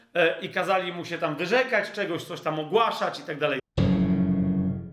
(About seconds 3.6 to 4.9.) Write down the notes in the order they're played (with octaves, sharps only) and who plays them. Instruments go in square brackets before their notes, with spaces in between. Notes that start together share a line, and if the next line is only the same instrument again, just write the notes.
[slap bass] F1 F#2 A2 C#3